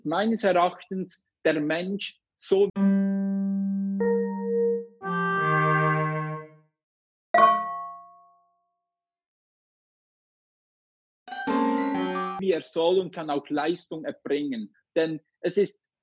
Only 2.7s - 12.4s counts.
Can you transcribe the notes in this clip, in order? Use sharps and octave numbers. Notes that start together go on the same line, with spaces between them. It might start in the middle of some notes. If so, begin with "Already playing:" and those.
G3
A#4
F3 G4
D#3
F5 C#6
F#5 G5
G#3 A#3 C4 C#4 A4 A#4 C5
B6
F#3 G5
D6